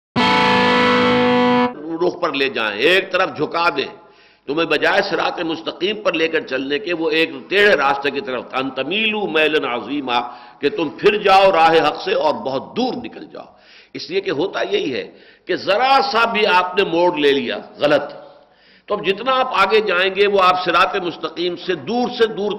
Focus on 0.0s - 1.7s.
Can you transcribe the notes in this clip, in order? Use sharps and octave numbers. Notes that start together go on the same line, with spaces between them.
B3 A4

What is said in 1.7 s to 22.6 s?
رخ پر لے جائیں، ایک طرف جھکا دیں۔ تمہیں بجائے سرات مستقیم پر لے کر چلنے کے وہ ایک ٹیڑھے راستے کی طرف انتمیلو میلن عظیمہ کہ تم پھر جاؤ راہ حق سے اور بہت دور نکل جاؤ۔ اس لیے کہ ہوتا یہی ہے کہ ذرا سا بھی آپ نے موڑ لے لیا، غلط۔ تو اب جتنا آپ آگے جائیں گے، وہ آپ سرات مستقیم سے دور سے دور